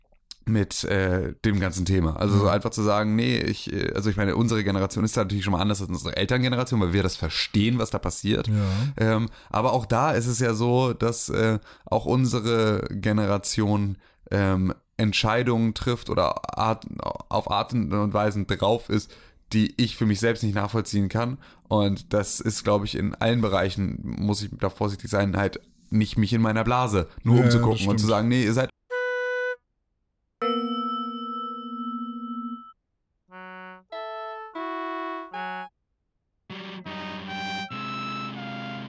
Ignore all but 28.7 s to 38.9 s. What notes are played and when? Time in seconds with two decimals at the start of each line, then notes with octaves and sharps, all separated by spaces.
28.91 B4
30.42 A#3 B3 E6
33.31 F#3
33.92 A4 E5
34.55 E4 F#4
35.34 F#3 G#5
36.50 F#3 G3
36.86 F#2 G3 D#4
37.29 G5
37.71 C3 G#3 E6
38.36 F5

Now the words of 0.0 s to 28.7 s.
mit äh, dem ganzen Thema. Also so einfach zu sagen, nee, ich, äh, also ich meine, unsere Generation ist da natürlich schon mal anders als unsere Elterngeneration, weil wir das verstehen, was da passiert. Ja. Ähm, aber auch da ist es ja so, dass äh, auch unsere Generation ähm, Entscheidungen trifft oder Art, auf Arten und Weisen drauf ist, die ich für mich selbst nicht nachvollziehen kann. Und das ist, glaube ich, in allen Bereichen, muss ich da vorsichtig sein, halt nicht mich in meiner Blase nur Ja, ja, umzugucken das und zu sagen, nee, ihr seid